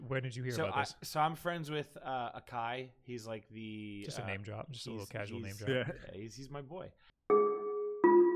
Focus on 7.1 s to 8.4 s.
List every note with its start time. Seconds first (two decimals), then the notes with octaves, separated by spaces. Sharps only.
7.30 G#4
8.04 F4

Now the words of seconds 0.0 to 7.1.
When did you hear so about I, this? so I'm friends with uh, Akai. He's like the Just a uh, name drop, just a little casual name drop. Yeah. Yeah, he's he's my boy.